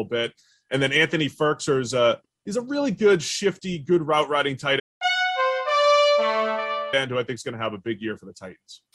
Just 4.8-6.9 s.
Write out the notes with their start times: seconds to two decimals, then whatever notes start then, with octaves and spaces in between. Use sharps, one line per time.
5.02 F#5
5.37 C5
5.67 D5
6.19 A3
6.58 D5